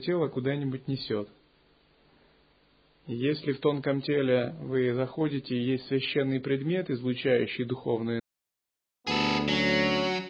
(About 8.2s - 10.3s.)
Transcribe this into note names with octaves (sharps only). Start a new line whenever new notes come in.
D2 B3 G#4 A4
F#3 C#4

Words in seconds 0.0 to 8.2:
тело куда-нибудь несет. Если в тонком теле вы заходите и есть священный предмет, излучающий духовную